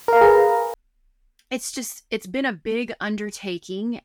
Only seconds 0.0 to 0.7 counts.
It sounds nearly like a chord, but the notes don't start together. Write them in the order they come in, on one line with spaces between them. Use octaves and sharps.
A#4 F5 A#5 G#4 B4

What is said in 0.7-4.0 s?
it's just, it's been a big undertaking.